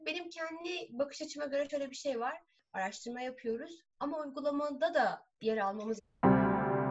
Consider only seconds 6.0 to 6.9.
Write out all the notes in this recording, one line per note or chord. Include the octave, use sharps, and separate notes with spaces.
D2 C3 G3 C4 G4